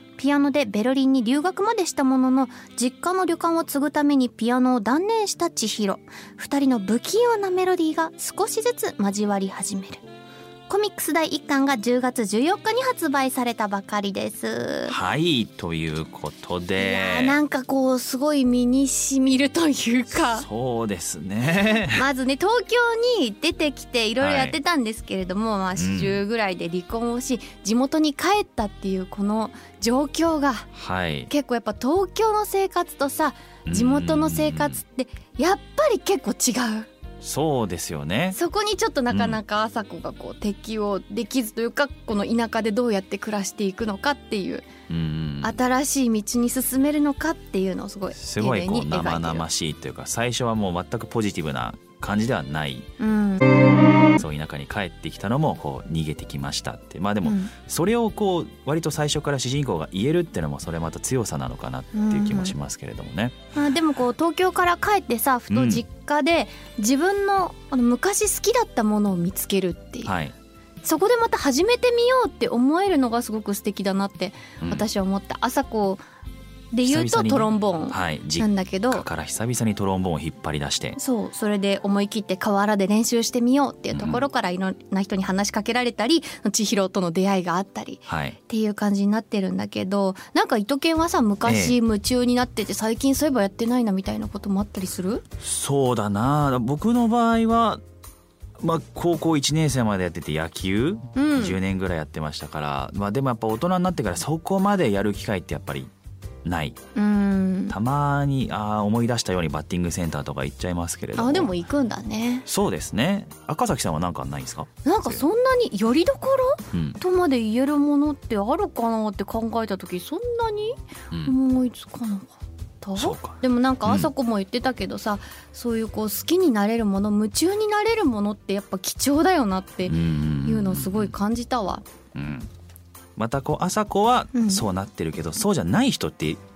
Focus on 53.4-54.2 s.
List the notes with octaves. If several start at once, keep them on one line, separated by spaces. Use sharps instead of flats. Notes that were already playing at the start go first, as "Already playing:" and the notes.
Already playing: C3 G3 D4 C5
D#4